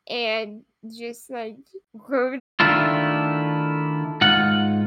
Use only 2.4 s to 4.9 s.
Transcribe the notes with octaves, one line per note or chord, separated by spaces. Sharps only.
D#3 A3 D4 E4 F4
G#2 F4 F#5